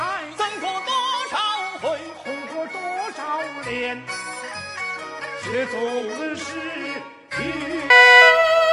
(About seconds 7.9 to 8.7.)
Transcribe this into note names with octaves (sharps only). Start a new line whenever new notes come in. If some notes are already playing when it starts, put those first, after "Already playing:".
Already playing: B4 F#5
E5